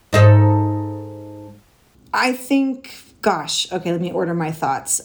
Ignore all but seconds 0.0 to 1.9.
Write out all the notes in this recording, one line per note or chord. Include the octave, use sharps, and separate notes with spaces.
G#2 D#4 A4